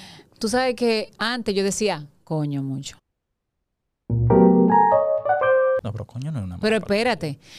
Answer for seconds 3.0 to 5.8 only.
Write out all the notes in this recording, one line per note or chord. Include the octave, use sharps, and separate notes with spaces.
C#2 A#2
C#3 F#3 A3 B3 G4 A#4
A4 G#5 A#5
C#5 D#5
D5 F#5
C5 D6 G6